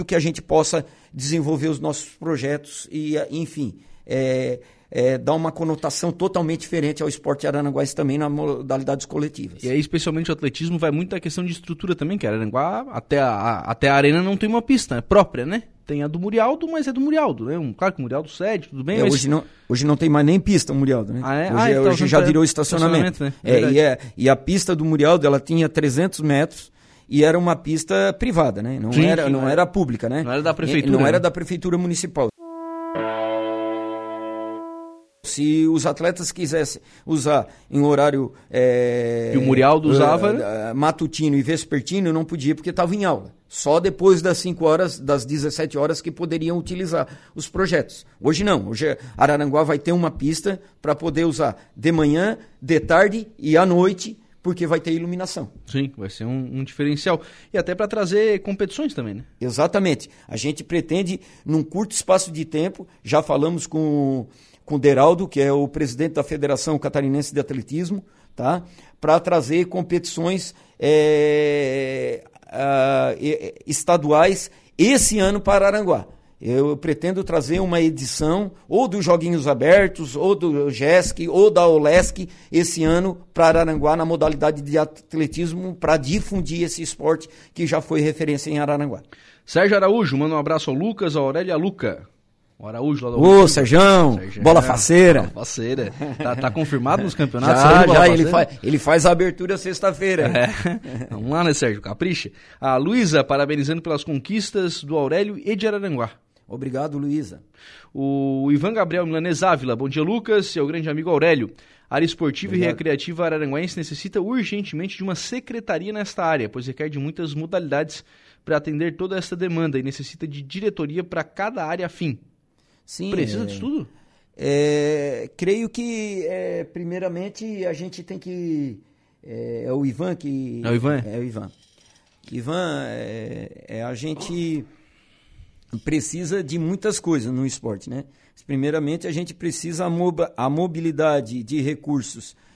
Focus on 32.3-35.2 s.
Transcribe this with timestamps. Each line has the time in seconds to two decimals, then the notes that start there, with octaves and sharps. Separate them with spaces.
32.41 E4
32.95 F#2 A2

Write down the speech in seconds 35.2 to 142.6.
Se os atletas quisessem usar em horário. É, que o Murialdo usava. Uh, matutino e vespertino, não podia porque estava em aula. Só depois das 5 horas, das 17 horas, que poderiam utilizar os projetos. Hoje não. Hoje Araranguá vai ter uma pista para poder usar de manhã, de tarde e à noite porque vai ter iluminação. Sim, vai ser um, um diferencial. E até para trazer competições também, né? Exatamente. A gente pretende, num curto espaço de tempo, já falamos com, com o Deraldo, que é o presidente da Federação Catarinense de Atletismo, tá? para trazer competições é, uh, estaduais esse ano para Aranguá. Eu pretendo trazer uma edição ou dos Joguinhos Abertos, ou do JESC, ou da OLESC esse ano para Araranguá na modalidade de atletismo para difundir esse esporte que já foi referência em Araranguá. Sérgio Araújo, manda um abraço ao Lucas, e a Luca. O Araújo lá do Ô, Sérgio, bola faceira. Bola faceira. Tá, tá confirmado nos campeonatos? Já, já, ele, faz, ele faz a abertura sexta-feira. É. Vamos lá, né, Sérgio? Capricha. A Luísa, parabenizando pelas conquistas do Aurélio e de Araranguá. Obrigado, Luísa. O Ivan Gabriel Milanês Ávila. Bom dia, Lucas. O grande amigo Aurélio. A área esportiva Obrigado. e recreativa araranguense necessita urgentemente de uma secretaria nesta área, pois requer de muitas modalidades para atender toda esta demanda e necessita de diretoria para cada área afim. Sim. Precisa é, disso tudo? É, creio que, é, primeiramente, a gente tem que. É, é, o Ivan que. É o Ivan? É o Ivan. Ivan, é, é a gente precisa de muitas coisas no esporte, né? Primeiramente, a gente precisa a, mobilidade de recursos